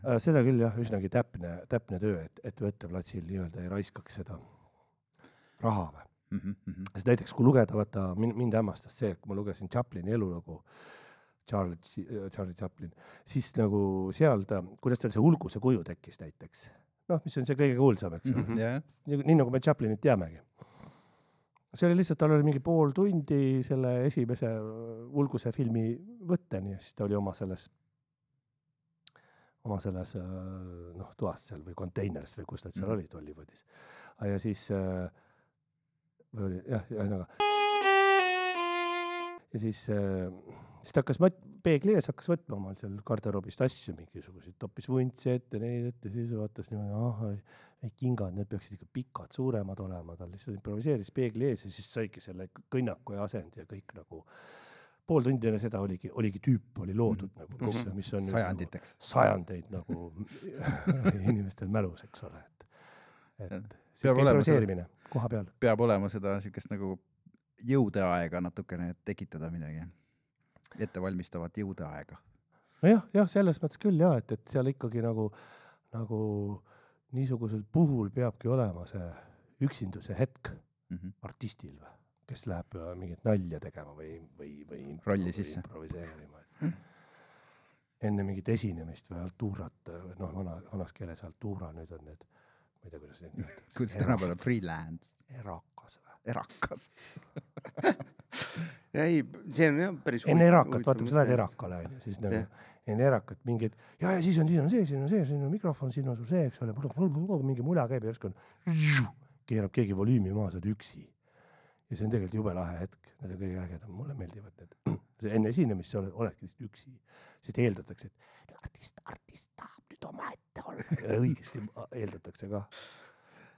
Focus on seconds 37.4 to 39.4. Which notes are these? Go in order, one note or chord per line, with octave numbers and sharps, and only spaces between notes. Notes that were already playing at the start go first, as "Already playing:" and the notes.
Already playing: G#4
G4
F#4
F4